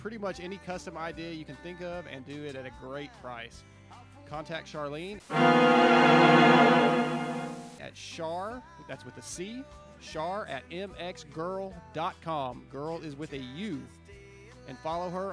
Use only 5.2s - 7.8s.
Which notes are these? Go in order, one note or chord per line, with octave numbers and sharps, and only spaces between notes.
D#3 F3 A#3 B3 F5 G#5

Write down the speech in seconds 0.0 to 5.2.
pretty much any custom idea you can think of and do it at a great price. Contact Charlene